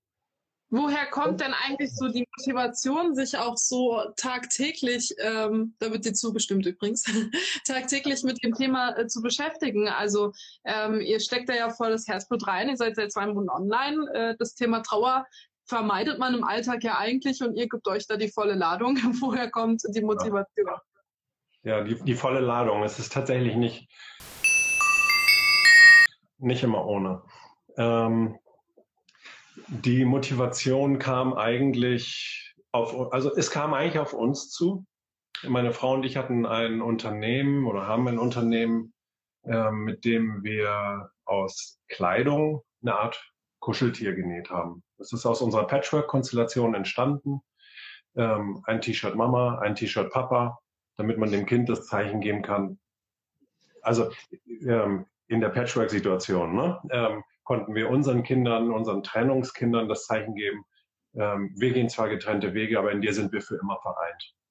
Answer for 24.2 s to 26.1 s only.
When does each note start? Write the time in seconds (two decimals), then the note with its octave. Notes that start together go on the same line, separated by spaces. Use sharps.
24.44 E7
24.81 D6
25.10 C7
25.28 C#7
25.65 A#6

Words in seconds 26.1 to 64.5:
nicht immer ohne. Ähm, die Motivation kam eigentlich auf, also es kam eigentlich auf uns zu. Meine Frau und ich hatten ein Unternehmen oder haben ein Unternehmen, äh, mit dem wir aus Kleidung eine Art Kuscheltier genäht haben. Das ist aus unserer Patchwork-Konstellation entstanden. Ähm, ein T-Shirt Mama, ein T-Shirt Papa, damit man dem Kind das Zeichen geben kann. Also ähm, in der Patchwork-Situation. Ne? Ähm, konnten wir unseren Kindern, unseren Trennungskindern das Zeichen geben, ähm, wir gehen zwar getrennte Wege, aber in dir sind wir für immer vereint.